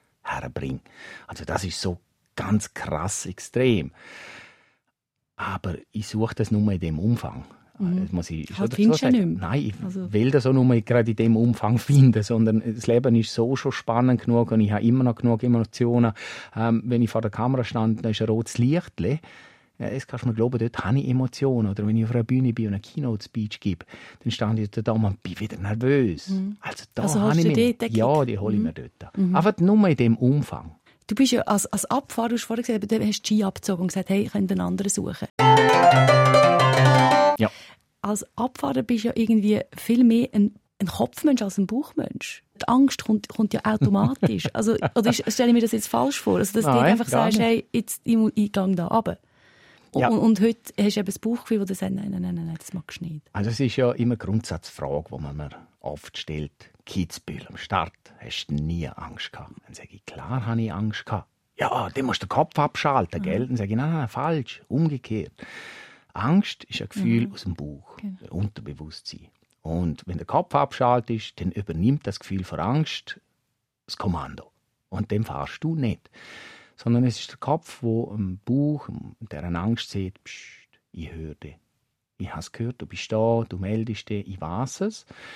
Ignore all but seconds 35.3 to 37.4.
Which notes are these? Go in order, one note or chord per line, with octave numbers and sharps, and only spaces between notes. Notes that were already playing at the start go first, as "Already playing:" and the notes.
C3 A4
C4 A4
F3 B4
F5
C3 E5
C3 D5
C4
D5
F3
C3 C5
C3 E4
D4
C4 E4
G3 D4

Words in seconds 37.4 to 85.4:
Ja. Als Abfahrer bist du ja irgendwie viel mehr ein, ein Kopfmensch als ein Bauchmensch. Die Angst kommt, kommt ja automatisch. also, oder stelle ich mir das jetzt falsch vor? Also, dass du Nein, einfach gar sagst, nicht. hey, jetzt, ich, muss- ich gehe da runter. Und, Ja. und, und heute hast du eben das Bauchgefühl, du sagst, nein, nein, nein, nein, das magst du nicht. Also es ist ja immer eine Grundsatzfrage, die man mir oft stellt. Kitzbühel am Start, hast du nie Angst gehabt? Dann sage ich, klar habe ich Angst gehabt. Ja, dann musst du den Kopf abschalten, gell? Dann sage ich, nein, nein, falsch, umgekehrt. Angst ist ein Gefühl aus dem Bauch, ein Unterbewusstsein. Und wenn der Kopf abschaltet ist, dann übernimmt das Gefühl von Angst das Kommando. Und dem fahrst du nicht. Sondern es ist der Kopf, wo im Bauch, der eine Angst sieht, Psst, ich höre dich. Ich habe es gehört, du bist da, du meldest dich, ich weiß es.